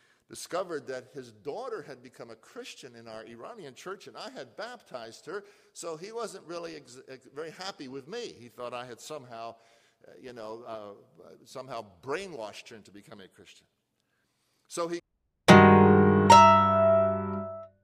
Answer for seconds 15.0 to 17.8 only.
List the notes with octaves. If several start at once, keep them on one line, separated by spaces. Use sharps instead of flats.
G2 D#3 G#3 F#4 A#6
E5 A#5